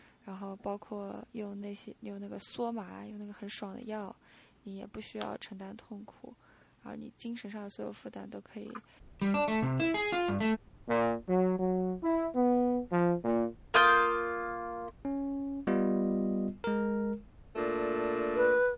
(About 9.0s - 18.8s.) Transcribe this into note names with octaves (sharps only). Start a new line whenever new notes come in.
G3
D4
A3
C3
E4
G#4
F4
G2
A3
A#2
F#3
F#3
E4
B3
F3
A#2
A#3 F4 D#6 G6
C#4
G3 B3 F4 D#5
G#3 A#4
A#2 A3 D4
B4